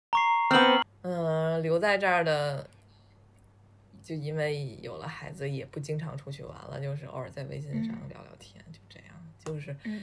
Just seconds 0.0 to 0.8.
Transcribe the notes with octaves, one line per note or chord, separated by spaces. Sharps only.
A#5 C#6 C7
B3 C4 F6 F#7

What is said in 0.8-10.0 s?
嗯，留在这儿的，就因为有了孩子，也不经常出去玩了，就是偶尔在微信上聊聊天，就这样，就是，